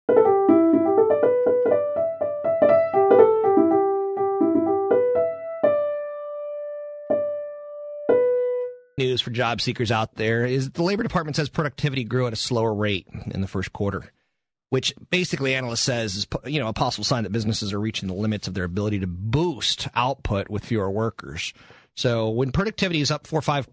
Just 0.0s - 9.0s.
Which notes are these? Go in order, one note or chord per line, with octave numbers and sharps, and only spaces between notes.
B4
A4
G4
E4
E4
G4
A4
D5
B4
B4
B4
D5
E5
D5
E5
D5
E5
G4
B4
A4
G4
E4
G4
G4
E4
E4
G4
B4
E5
D5
D5
B4